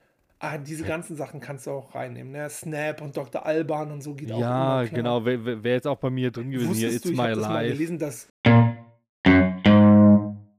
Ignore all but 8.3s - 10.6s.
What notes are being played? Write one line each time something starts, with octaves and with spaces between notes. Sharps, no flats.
A#2
F#2
G#2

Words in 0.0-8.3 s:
Ah, diese ganzen Sachen kannst du auch reinnehmen, ne? Snap und Dr. Alban und so geht auch Ja, immer klar. genau. Wäre wär jetzt auch bei mir drin gewesen. Hier, Wusstest It's du, ich My habe das mal Life. gelesen, dass,